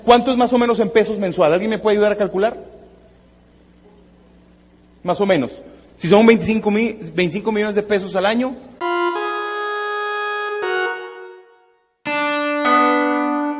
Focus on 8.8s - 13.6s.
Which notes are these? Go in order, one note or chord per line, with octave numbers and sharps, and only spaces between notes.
F4 B5
G#4
F#4 A#4
D4
B3